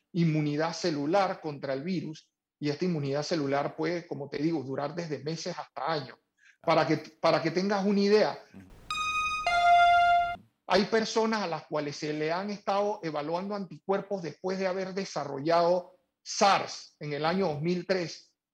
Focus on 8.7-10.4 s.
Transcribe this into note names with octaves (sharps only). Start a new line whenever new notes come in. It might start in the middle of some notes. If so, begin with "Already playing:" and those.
D#6
F5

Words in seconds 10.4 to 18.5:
hay personas a las cuales se le han estado evaluando anticuerpos después de haber desarrollado SARS en el año 2003